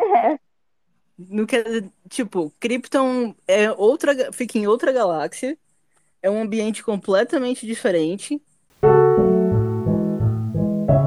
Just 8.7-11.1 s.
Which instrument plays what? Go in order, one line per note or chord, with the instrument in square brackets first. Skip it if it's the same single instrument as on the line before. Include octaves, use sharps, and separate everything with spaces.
[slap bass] C#3 [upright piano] F#4 A4
[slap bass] F#3 A3
A2
E3 G#3
A2
E3 G#3
[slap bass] C#3 [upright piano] C#5 E5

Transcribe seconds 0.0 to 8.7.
É, Não quer dizer, tipo, Krypton é outra, fica em outra galáxia, é um ambiente completamente diferente.